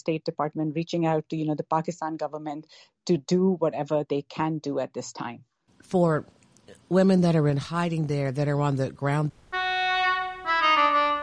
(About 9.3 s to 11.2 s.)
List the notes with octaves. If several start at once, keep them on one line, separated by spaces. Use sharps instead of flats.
F#4
E4
D#4
D4
D4